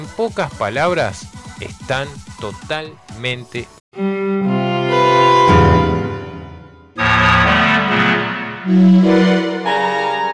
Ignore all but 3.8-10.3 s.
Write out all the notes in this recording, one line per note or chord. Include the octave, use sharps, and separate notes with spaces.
G3
C3 F4
B4
E2 G#2 C#3
D#2 A2 F3 C#5 D#6
D3 G3 A3 B3
A#2 C#3 F#3 A3 B3
F#3 E4
A#4 B4 D5 F#5 C6
C#3 G3 A#4 G#5 A#5